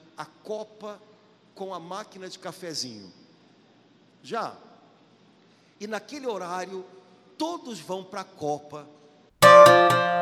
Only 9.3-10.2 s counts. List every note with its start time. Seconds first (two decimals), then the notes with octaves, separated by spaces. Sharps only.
9.42 F3 D5
9.66 F3
9.90 F3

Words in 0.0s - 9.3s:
a copa com a máquina de cafezinho, já. E naquele horário, todos vão para a copa